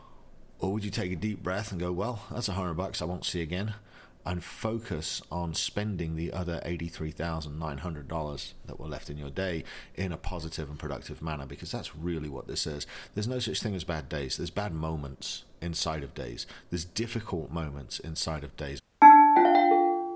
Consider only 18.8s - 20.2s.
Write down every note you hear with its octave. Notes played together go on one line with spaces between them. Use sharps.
D4 A5
F4 G5
F5
G5
A4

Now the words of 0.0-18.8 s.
or would you take a deep breath and go, well, that's a hundred bucks I won't see again, and focus on spending the other $83,900 that were left in your day in a positive and productive manner? Because that's really what this is. There's no such thing as bad days, there's bad moments inside of days. There's difficult moments inside of days.